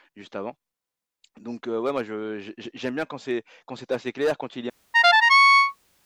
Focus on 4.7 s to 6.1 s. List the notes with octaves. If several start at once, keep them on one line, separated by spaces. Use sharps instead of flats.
A#5
F5
A5
A#5
C#6